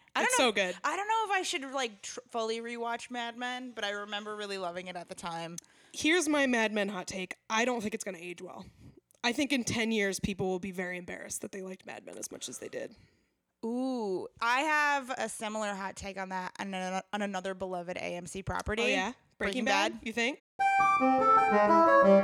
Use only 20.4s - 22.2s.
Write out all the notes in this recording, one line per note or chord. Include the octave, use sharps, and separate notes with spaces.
G5
D6
C4
A4
G5
G#3
E4
C#5
G3